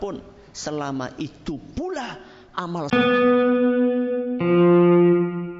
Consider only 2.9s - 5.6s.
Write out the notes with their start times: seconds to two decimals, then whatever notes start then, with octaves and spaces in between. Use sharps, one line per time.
2.93 B3
4.40 F3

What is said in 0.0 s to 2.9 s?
pun. Selama itu pula amal